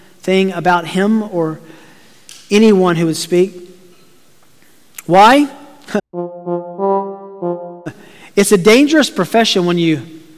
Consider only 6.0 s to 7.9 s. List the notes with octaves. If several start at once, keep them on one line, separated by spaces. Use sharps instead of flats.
F3
F3
G3
F3